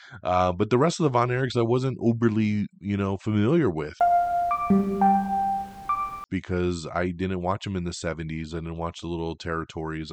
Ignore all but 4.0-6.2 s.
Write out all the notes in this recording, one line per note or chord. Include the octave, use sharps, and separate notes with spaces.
F5
D6
G3
G5
D6